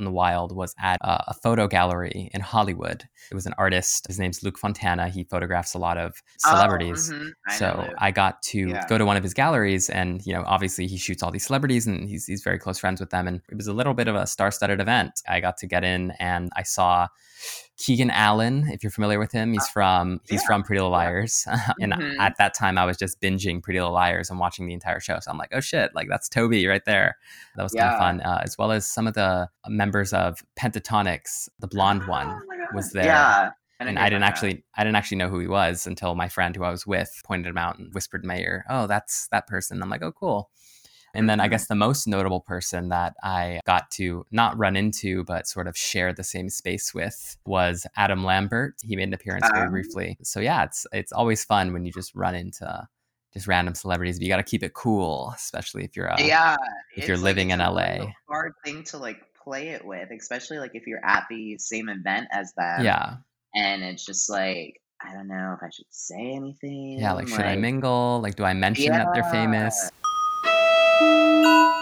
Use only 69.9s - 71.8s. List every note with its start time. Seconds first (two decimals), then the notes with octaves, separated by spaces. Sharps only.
70.04 D#6
70.44 E5
71.00 D#4
71.43 B5 F#6 F7